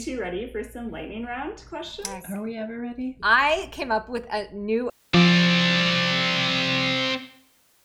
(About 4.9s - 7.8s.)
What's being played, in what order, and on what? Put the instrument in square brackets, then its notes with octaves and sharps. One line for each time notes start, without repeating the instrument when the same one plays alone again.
[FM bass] F3 [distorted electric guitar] C4 D5